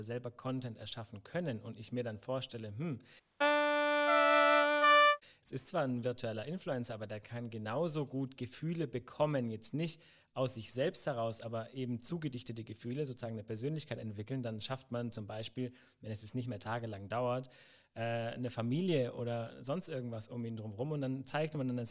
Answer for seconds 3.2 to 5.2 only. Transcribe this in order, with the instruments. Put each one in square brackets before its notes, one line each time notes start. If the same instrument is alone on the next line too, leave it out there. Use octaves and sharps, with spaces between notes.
[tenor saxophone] D4
[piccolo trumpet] E5
D5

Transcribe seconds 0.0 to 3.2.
selber Content erschaffen können und ich mir dann vorstelle, hm,